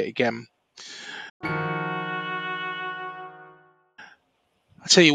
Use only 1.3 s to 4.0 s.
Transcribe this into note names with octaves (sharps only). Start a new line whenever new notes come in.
D#3 F3 F#4 C#7